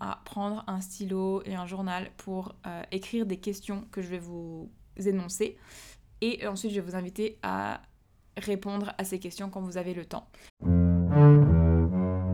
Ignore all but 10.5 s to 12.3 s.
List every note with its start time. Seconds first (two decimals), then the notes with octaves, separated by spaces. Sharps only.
10.62 F2
11.10 D3
11.44 E2
11.91 F#2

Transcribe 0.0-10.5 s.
à prendre un stylo et un journal pour écrire des questions que je vais vous énoncer. Et ensuite, je vais vous inviter à répondre à ces questions quand vous avez le temps.